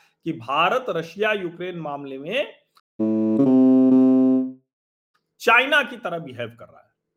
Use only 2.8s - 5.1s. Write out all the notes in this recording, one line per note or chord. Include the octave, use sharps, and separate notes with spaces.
A2
C#3
C3
C3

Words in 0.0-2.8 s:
कि भारत रशिया यूक्रेन मामले में